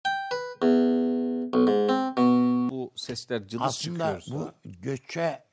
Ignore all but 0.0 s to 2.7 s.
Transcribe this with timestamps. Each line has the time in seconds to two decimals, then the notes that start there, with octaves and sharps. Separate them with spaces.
0.05 G5
0.31 B4
0.62 E2
1.53 B1
1.67 G#2
1.89 C4
2.17 B2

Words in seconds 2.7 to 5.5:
bu sesler cılız aslında çıkıyorsa bu göçe